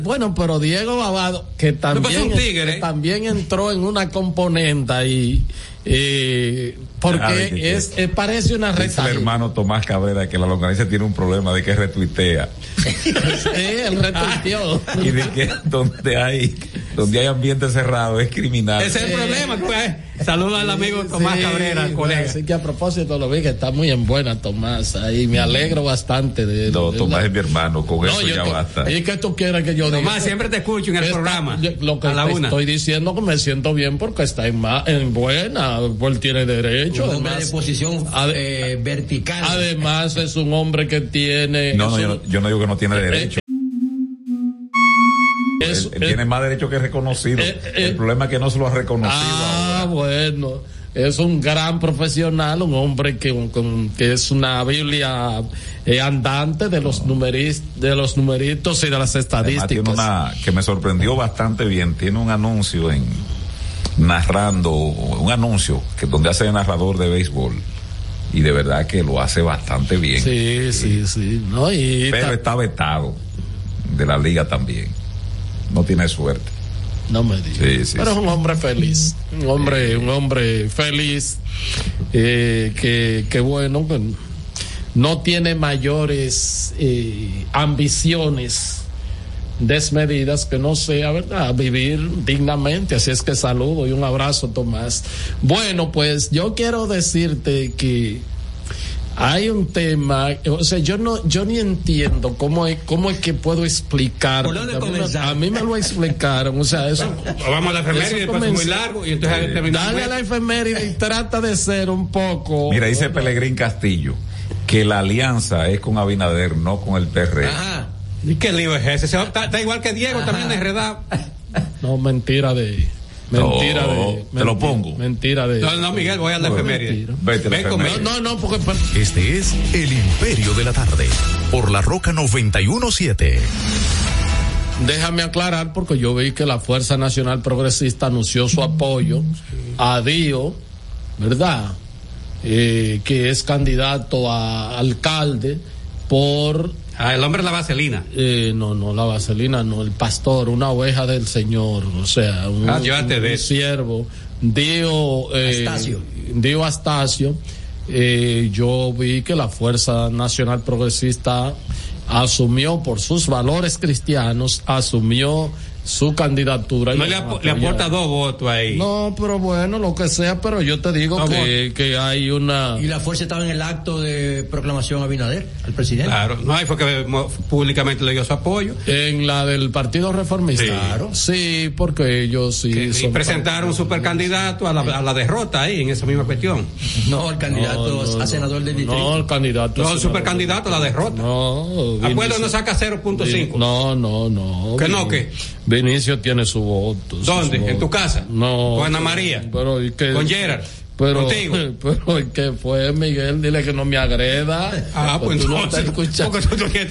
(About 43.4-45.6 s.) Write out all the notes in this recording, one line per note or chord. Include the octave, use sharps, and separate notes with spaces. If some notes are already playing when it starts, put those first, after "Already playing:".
C4
B3
C4
B3
A#3 C#6
A#3
B3
B3
C4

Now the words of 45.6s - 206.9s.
Es, él, él tiene más derecho que reconocido. eh, el problema es que no se lo ha reconocido. Ah, ahora. bueno. Es un gran profesional, un hombre que, que es una Biblia eh, andante de los numeris, de los numeritos y de las estadísticas. tiene una que me sorprendió bastante bien. Tiene un anuncio en narrando un anuncio que donde hace el narrador de béisbol y de verdad que lo hace bastante bien. Sí, sí, sí. No, y Pero está vetado de la liga también. No tiene suerte. No me digas. Pero es un hombre feliz. Un hombre, un hombre feliz. Eh, que, que bueno, no tiene mayores eh, ambiciones desmedidas que no sea, ¿verdad? Vivir dignamente. Así es que saludo y un abrazo, Tomás. Bueno, pues yo quiero decirte que hay un tema, o sea, yo no, yo ni entiendo cómo es, cómo es que puedo explicar. a, mí, me lo explicaron, o sea, eso. vamos a la efeméride, es muy largo y entonces Dale a la efeméride y trata de ser un poco. Mira, dice Pelegrín Castillo que la alianza es con Abinader, no con el PR. Ajá. ¿Y qué lío es ese? Está, igual que Diego, también enredado. No, mentira de. Mentira de. Te lo pongo. Mentira de. No, no, Miguel, voy a la efeméride. Vete Ven conmigo. No, no, porque. Este es El Imperio de la Tarde. Por la Roca 917. Déjame aclarar porque yo vi que la Fuerza Nacional Progresista anunció su apoyo a Dio, ¿verdad? Eh, que es candidato a alcalde por Ah, el hombre la vaselina. Eh, no, no, la vaselina, no, el pastor, una oveja del Señor, o sea, un, ah, un, siervo. Dio, eh, Astacio. Dio Astacio. Eh, yo vi que la Fuerza Nacional Progresista asumió por sus valores cristianos, asumió su candidatura. No le, aporta dos votos ahí. No, pero bueno, lo que sea, pero yo te digo que, que, hay una... Y la fuerza estaba en el acto de proclamación a Binader, al presidente. Claro, no, ahí fue que públicamente le dio su apoyo. En la del Partido Reformista. Claro. Sí, porque ellos sí... y presentaron un supercandidato a la, a la derrota ahí, en esa misma cuestión. No, el candidato a senador del distrito. No, el candidato. No, el supercandidato a la derrota. No. Acuerdo no saca 0.5. No, no, no. ¿Que no, qué? Vinicio tiene su voto. ¿Dónde? ¿En tu casa? No. ¿Con Ana María? Pero, ¿y qué? ¿Con Gerard? Pero, ¿Contigo? Pero, ¿y qué fue, Miguel? Dile que no me agreda. Ah, pues, tú no estás escuchando.